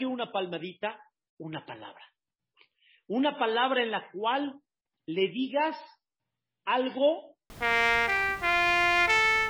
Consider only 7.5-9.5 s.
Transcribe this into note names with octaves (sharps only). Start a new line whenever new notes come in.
A#3
G4
F4
A4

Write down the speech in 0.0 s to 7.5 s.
una palmadita, una palabra. Una palabra en la cual le digas algo